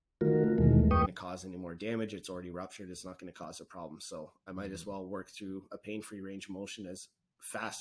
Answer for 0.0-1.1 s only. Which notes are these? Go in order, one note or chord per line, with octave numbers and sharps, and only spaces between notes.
D#3 A3 F4 F#4 A#4
D#2 B2 D#3 E3 G#3 A3
F2 B4 G5 C#6 D#6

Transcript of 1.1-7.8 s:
to cause any more damage. It's already ruptured. It's not going to cause a problem. So I might as mm-hmm. well work through a pain-free range of motion as fast